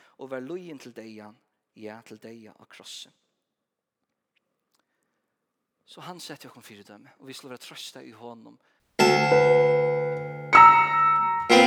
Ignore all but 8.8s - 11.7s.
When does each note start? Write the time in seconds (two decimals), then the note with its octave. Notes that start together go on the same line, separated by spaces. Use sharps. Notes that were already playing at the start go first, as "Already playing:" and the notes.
8.99 D2 A5
9.32 B4
10.53 A#5 E6 C#7
11.50 A#2 B3 C4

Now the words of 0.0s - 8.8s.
og vær løyen til deian, ja til deia av krossen. Så han setter jo kom fire døme, og vi skal være trøsta i hånden,